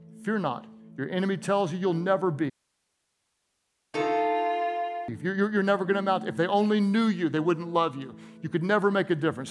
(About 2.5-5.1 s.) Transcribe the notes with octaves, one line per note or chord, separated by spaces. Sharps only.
D#4 F4 A4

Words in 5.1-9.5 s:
You're, you're, you're never going to amount. If they only knew you, they wouldn't love you. You could never make a difference.